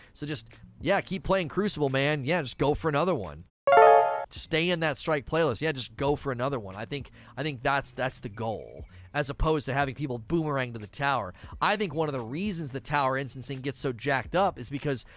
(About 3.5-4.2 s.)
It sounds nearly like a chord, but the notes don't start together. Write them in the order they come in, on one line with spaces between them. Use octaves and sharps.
C#5 F5 A4 D#5 G#5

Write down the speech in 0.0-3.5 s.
So just yeah, keep playing Crucible, man. Yeah, just go for another one.